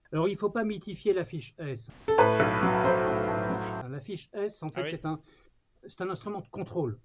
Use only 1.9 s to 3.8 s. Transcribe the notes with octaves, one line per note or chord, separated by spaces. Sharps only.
A4
A2 B4
B1
F#3
F#3 C5
A2
A2
F#3